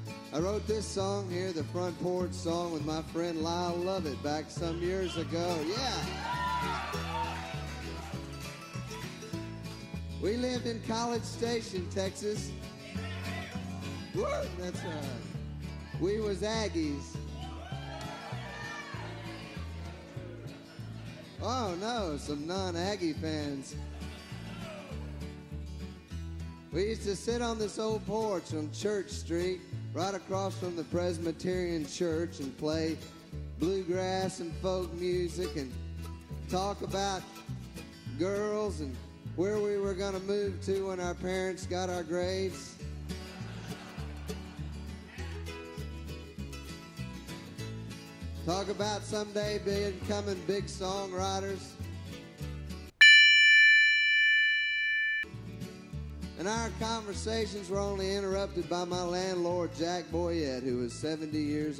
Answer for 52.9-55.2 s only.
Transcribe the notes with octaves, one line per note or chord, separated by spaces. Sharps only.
A6 D7 F#7